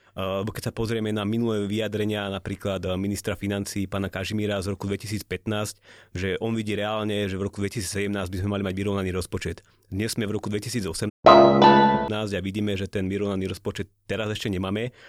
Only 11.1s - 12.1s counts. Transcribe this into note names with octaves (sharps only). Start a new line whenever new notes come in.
C#2 A#2 F4 D#5 E5
A3 B4